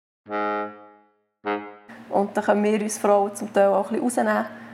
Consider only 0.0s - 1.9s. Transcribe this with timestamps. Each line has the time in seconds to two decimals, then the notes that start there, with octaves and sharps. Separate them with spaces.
0.29 G#2
1.46 G#2